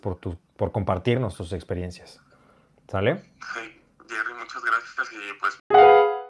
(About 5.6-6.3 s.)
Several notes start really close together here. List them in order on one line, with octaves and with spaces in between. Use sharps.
G#4 F#5 F5 B4